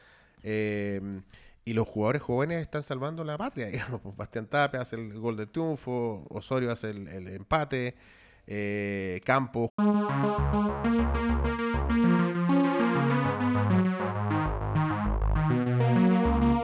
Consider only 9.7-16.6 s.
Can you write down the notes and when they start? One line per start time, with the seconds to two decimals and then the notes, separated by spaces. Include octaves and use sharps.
9.78 G#3
9.94 G#3
10.09 C#3
10.23 G#3
10.38 C#2
10.53 G#3
10.69 C#2
10.84 A#3
10.99 C#2
11.14 A#3
11.29 C#2
11.44 A#3
11.59 A#3
11.74 C#2
11.89 A#3
12.04 F3
12.19 F3
12.35 F3
12.49 C#4
12.64 F3
12.79 A#3
12.95 C#3
13.10 B3
13.25 G#2
13.40 B3
13.55 G#2
13.70 F#3
13.85 F#3
14.00 G#2
14.15 G#2
14.30 D#3
14.45 G#1
14.61 G#1
14.75 D#3
14.90 G#2
15.05 G#1
15.21 G#1
15.35 D#3
15.50 B2
15.66 B2
15.80 A#3
15.96 F#3
16.11 A#3
16.25 C#2
16.41 A#3